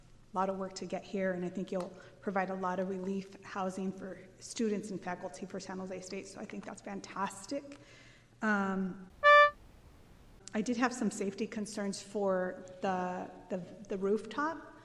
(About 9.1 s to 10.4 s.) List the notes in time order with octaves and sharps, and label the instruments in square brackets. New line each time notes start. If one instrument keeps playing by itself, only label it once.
[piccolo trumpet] D5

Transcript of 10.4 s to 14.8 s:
I did have some safety concerns for the, the, the rooftop.